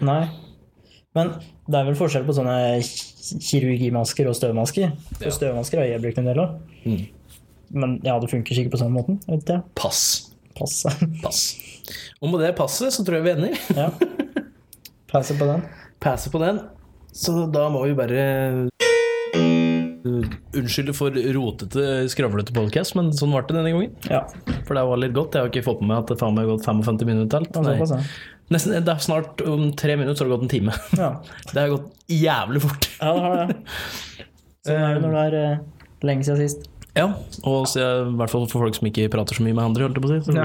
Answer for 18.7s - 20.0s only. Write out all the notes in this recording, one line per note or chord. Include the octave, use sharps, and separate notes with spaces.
A#4 B4
E2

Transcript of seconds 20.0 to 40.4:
unnskylde for rotete, skravlete podcast, men sånn ble det denne gangen. Ja. For det var litt godt. Jeg har ikke fått med meg at det faen meg har gått 55 minutter alt. ja. Nesten, det er snart om tre minutter så har det gått en time. ja. Det har gått jævlig fort. Ja, det har det. Sånn er det når det er eh, lenge siden sist. Ja, og så, i hvert fall for folk som ikke prater så mye med andre, holdt jeg på å si.